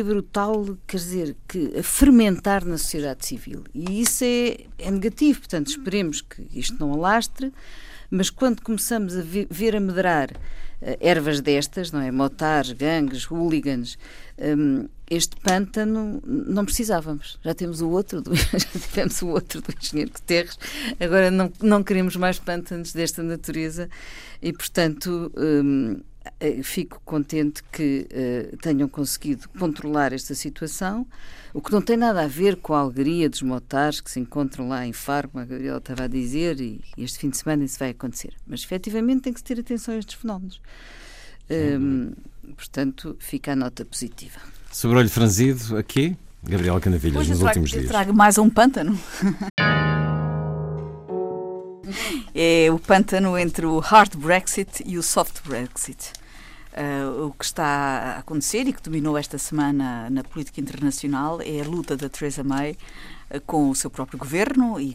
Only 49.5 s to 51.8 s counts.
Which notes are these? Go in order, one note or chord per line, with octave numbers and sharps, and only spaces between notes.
D#2 G#2 D3 G#3 C#5 D5
F#3 A4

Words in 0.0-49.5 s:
brutal, quer dizer, que a fermentar na sociedade civil. E isso é, é negativo, portanto esperemos que isto não alastre, mas quando começamos a ver, ver a medrar uh, ervas destas, não é? Motares, gangues, hooligans, um, este pântano não precisávamos. Já temos o outro, do, já tivemos o outro do engenheiro Guterres, agora não, não queremos mais pântanos desta natureza e, portanto, um, eh, fico contente que uh, tenham conseguido controlar esta situação, o que não tem nada a ver com a alegria dos motares que se encontram lá em Faro, como a Gabriela estava a dizer, e, e este fim de semana isso vai acontecer. Mas, efetivamente, tem que se ter atenção a estes fenómenos. Um, portanto, fica a nota positiva. Sobre olho franzido, aqui, Gabriela Canavilhas, nos trago, últimos dias. Eu trago mais um pântano.